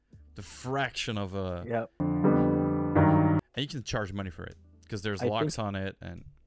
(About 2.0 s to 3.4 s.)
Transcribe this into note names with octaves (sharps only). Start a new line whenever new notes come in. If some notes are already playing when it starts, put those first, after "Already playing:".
Already playing: F2 D3 F3
F2 D3 G3 B3
G2 D#3 F#3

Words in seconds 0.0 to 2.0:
the fraction of a, yeah.